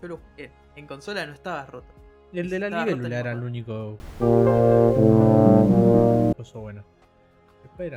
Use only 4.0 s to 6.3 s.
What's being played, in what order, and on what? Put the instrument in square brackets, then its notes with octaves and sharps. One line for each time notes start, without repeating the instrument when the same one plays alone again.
[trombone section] A#2 [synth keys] G4
[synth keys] C5
C5
[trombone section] A2 [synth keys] C3
[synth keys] D4
G3
[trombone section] A#2 [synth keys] F#3
[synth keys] D#4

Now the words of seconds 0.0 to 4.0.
yo lo jugué en consola no estaba roto. Y el de la Estaba libélula era el único